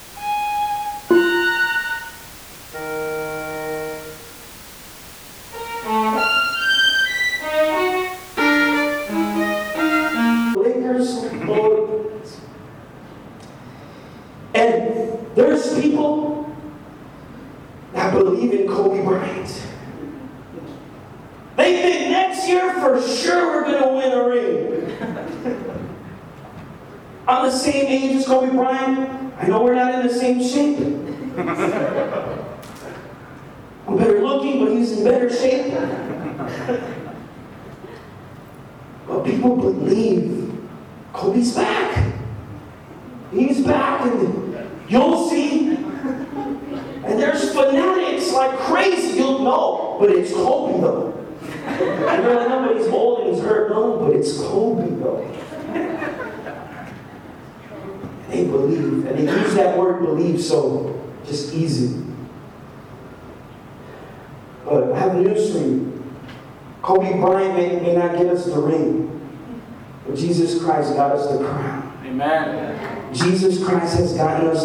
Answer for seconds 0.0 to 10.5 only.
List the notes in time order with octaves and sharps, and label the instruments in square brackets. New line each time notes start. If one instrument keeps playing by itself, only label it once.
[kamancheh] G#5
[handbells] F4 [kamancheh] A#5 F#6
[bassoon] D#3 [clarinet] A#4
[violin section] A#4
A3
F6
G6
B6
D#4
F#4
[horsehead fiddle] D4 A#4
D5
G#3 E4
D#5
D#4 F5
A#3